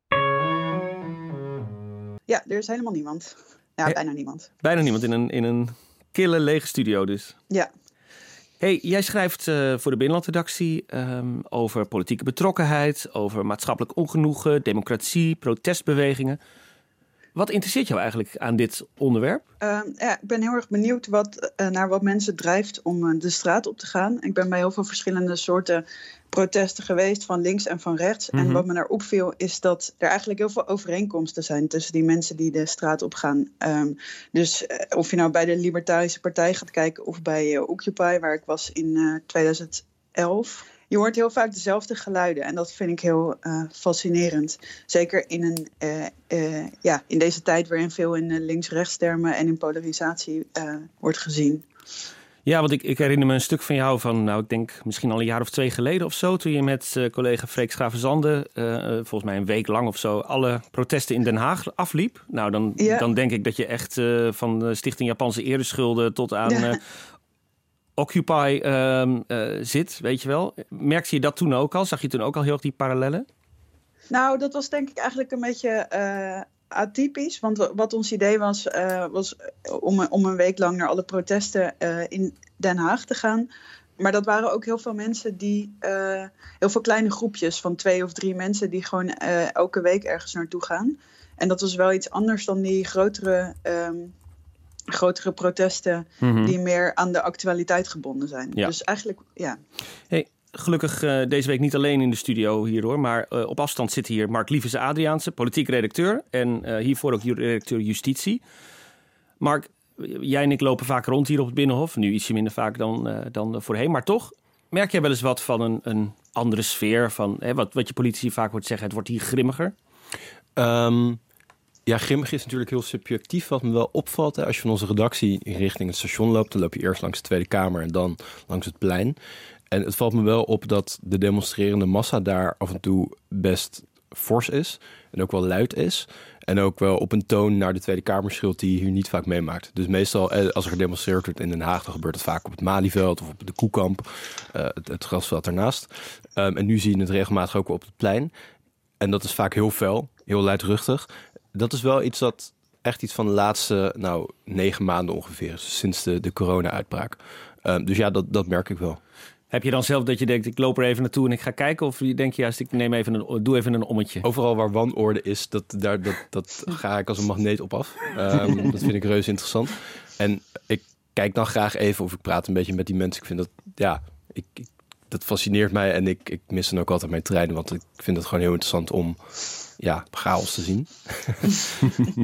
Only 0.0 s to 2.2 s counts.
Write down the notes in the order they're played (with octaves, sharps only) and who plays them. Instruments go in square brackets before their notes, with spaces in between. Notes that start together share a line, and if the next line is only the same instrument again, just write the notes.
[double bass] C#3 [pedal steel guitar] C#5
[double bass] E3
F#3
E3
C#3
G#2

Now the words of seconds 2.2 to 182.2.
Ja, er is helemaal niemand. Ja, bijna niemand. Bijna niemand in een, in een kille lege studio dus. Ja. Hey, jij schrijft uh, voor de Binnenlandredactie um, over politieke betrokkenheid, over maatschappelijk ongenoegen, democratie, protestbewegingen. Wat interesseert jou eigenlijk aan dit onderwerp? Uh, ja, ik ben heel erg benieuwd wat, uh, naar wat mensen drijft om uh, de straat op te gaan. Ik ben bij heel veel verschillende soorten protesten geweest, van links en van rechts. Mm -hmm. En wat me daar opviel, is dat er eigenlijk heel veel overeenkomsten zijn tussen die mensen die de straat op gaan. Um, dus uh, of je nou bij de Libertarische Partij gaat kijken of bij Occupy, waar ik was in uh, 2011. Je hoort heel vaak dezelfde geluiden en dat vind ik heel fascinerend. Zeker in, een, ja, in deze tijd waarin veel in links-rechts termen en in polarisatie wordt gezien. Ja, want ik, ik, herinner me een stuk van jou van, nou, ik denk misschien al een jaar of twee geleden of zo. Toen je met collega Freek Schravenzande, uh, volgens mij een week lang of zo, alle protesten in Den Haag afliep. Nou, dan, ja. dan denk ik dat je echt van de Stichting Japanse Ereschulden tot aan ja. Occupy ehm, zit, weet je wel. Merkte je dat toen ook al? Zag je toen ook al heel erg die parallellen? Nou, dat was denk ik eigenlijk een beetje atypisch. Want wat ons idee was, uh, was om, om een week lang naar alle protesten in Den Haag te gaan. Maar dat waren ook heel veel mensen die, heel veel kleine groepjes van twee of drie mensen die gewoon elke week ergens naartoe gaan. En dat was wel iets anders dan die grotere um, grotere protesten Mhm. die meer aan de actualiteit gebonden zijn. Ja. Dus eigenlijk, ja. Hey, gelukkig eh, deze week niet alleen in de studio hier hoor, maar eh, op afstand zit hier Mark Lievese Adriaanse, politiek redacteur en eh, hiervoor ook redacteur justitie. Mark, jij en ik lopen vaak rond hier op het Binnenhof, nu ietsje minder vaak dan, eh, dan voorheen, maar toch merk jij wel eens wat van een, een andere sfeer, van hè, wat, wat je politici vaak hoort zeggen, het wordt hier grimmiger? Ehm, ja, grimmig is natuurlijk heel subjectief. Wat me wel opvalt, hè, als je van onze redactie richting het station loopt, dan loop je eerst langs de Tweede Kamer en dan langs het plein. En het valt me wel op dat de demonstrerende massa daar af en toe best fors is en ook wel luid is. En ook wel op een toon naar de Tweede Kamer schilt die je hier niet vaak meemaakt. Dus meestal eh, als er gedemonstreerd wordt in Den Haag, dan gebeurt het vaak op het Malieveld of op de Koekamp, eh, het, grasveld daarnaast. Ehm, en nu zie je het regelmatig ook op het plein. En dat is vaak heel fel, heel luidruchtig. Dat is wel iets dat echt iets van de laatste nou, negen maanden ongeveer sinds de, de corona-uitbraak. Ehm, dus ja, dat, dat merk ik wel. Heb je dan zelf dat je denkt, ik loop er even naartoe en ik ga kijken? Of denk je juist, ik neem even een, doe even een ommetje? Overal waar wanorde is, dat, daar, dat, dat ga ik als een magneet op af. Ehm, dat vind ik reuze interessant. En ik kijk dan graag even of ik praat een beetje met die mensen. Ik vind dat, ja, ik, ik- dat fascineert mij. En ik, ik mis dan ook altijd mijn treinen. Want ik vind het gewoon heel interessant om ja, chaos te zien.